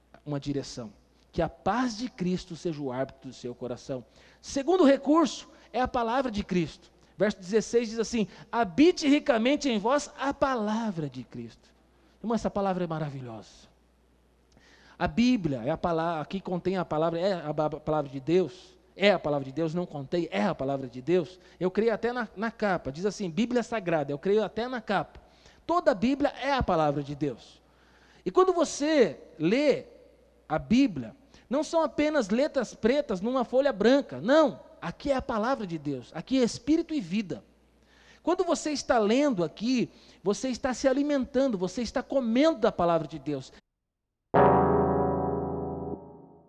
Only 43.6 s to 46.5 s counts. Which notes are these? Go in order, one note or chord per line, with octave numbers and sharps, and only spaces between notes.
E2 C#3 F#3 G3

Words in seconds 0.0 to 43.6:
uma direção que a paz de Cristo seja o árbitro do seu coração. Segundo recurso é a palavra de Cristo. Verso 16 diz assim: habite ricamente em vós a palavra de Cristo. Irmão, essa palavra é maravilhosa. A Bíblia é a palavra, aqui contém a palavra, é a palavra de Deus, é a palavra de Deus, não contei, é a palavra de Deus. Eu creio até na, na capa, diz assim, Bíblia Sagrada, eu creio até na capa. Toda a Bíblia é a palavra de Deus. E quando você lê a Bíblia, não são apenas letras pretas numa folha branca. Não. Aqui é a palavra de Deus. Aqui é espírito e vida. Quando você está lendo aqui, você está se alimentando, você está comendo da palavra de Deus.